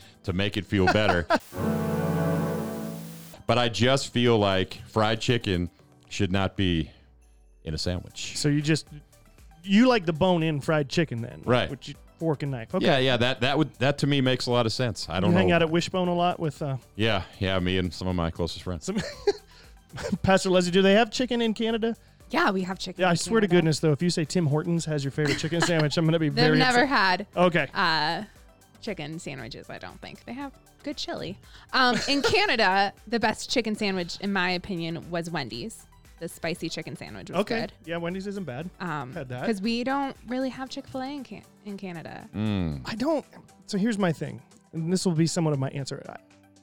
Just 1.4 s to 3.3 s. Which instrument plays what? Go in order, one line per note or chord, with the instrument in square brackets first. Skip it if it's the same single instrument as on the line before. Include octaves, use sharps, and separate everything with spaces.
[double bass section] F#2 D3 E3 A3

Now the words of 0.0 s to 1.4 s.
to make it feel better.